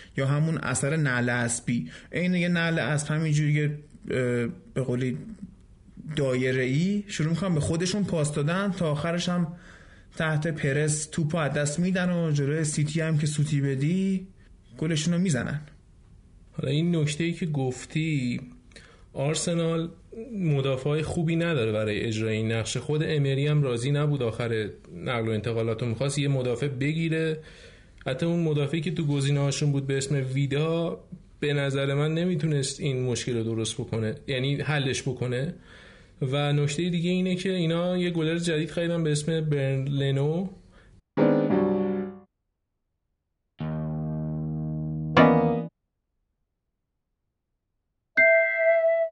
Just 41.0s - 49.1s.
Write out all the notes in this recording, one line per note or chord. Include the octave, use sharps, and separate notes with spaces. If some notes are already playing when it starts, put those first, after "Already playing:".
D#3 G#3 B3 C4 D4
C2 G2 F#3 G3
D#2
E3 A#3 B3 C#4 D5 D#5
E5 G6 C7